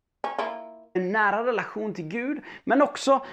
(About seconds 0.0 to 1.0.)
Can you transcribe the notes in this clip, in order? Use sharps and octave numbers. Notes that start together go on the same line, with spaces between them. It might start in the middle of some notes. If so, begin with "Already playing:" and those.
C#4
A#3 E4 F4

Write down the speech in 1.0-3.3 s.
en nära relation till Gud, men också